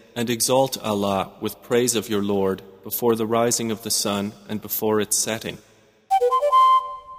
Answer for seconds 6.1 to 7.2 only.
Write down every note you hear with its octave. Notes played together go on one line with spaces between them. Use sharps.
G5
B4
C6
D5
C6